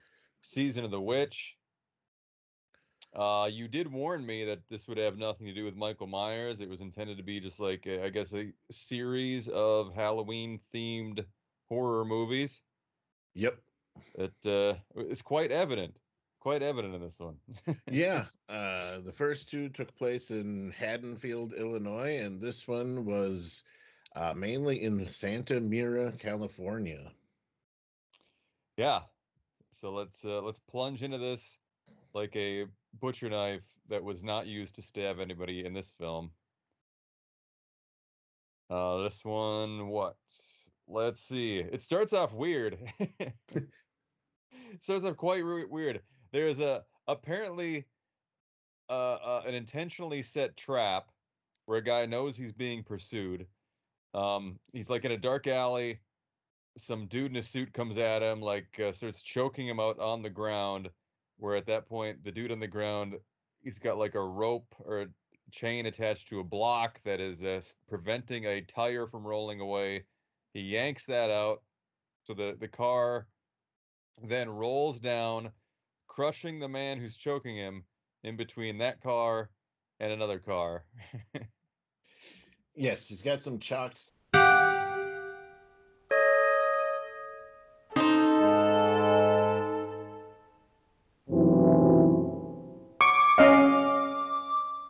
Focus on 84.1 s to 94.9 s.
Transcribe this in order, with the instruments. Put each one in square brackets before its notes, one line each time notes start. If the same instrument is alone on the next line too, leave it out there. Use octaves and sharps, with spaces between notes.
[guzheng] G4 F5 F#5
[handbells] A4 C#5 [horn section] D#5
[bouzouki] D#4 C5 [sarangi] A4
[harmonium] G#2 G#3 A5
[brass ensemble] B1 F#2 A2 C3 E3
[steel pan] C#6 [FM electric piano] D6
[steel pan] C#4 D#5 F5